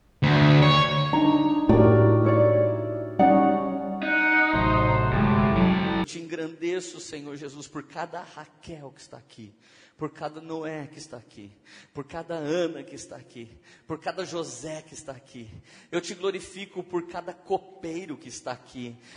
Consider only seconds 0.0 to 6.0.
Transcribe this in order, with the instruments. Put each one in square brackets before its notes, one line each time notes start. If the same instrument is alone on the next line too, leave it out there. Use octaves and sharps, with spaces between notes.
[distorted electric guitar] D2
C#5
[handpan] D4 D#4 [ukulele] A#5
[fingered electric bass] A2 [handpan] F#4 G4 A#4 [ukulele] D5
[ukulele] E4 C#5 D5
[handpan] G3 C#4 C#5 [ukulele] D#4 D5 F#5
[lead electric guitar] D#4 [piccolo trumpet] F#5
[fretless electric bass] A1 [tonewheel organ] C3 F#3 A3 [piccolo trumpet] C5
[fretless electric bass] G1 G#3 [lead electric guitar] A2 [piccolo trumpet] G4
[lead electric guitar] E3 A4 [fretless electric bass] F#3